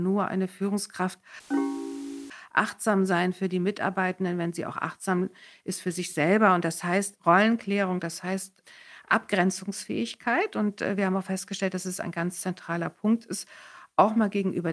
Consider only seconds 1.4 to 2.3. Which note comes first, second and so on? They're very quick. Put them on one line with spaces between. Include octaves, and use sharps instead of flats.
C#4 E4 G4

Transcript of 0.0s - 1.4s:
nur eine Führungskraft